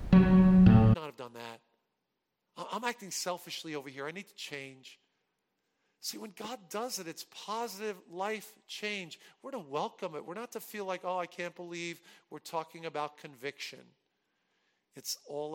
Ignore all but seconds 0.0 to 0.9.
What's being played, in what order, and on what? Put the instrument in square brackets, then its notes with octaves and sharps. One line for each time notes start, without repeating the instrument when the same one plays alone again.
[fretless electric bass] F#3
A2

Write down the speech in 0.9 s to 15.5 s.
not have done that. I'm acting selfishly over here. I need to change. See, when God does it, it's positive life change. We're to welcome it. We're not to feel like, oh, I can't believe we're talking about conviction. It's all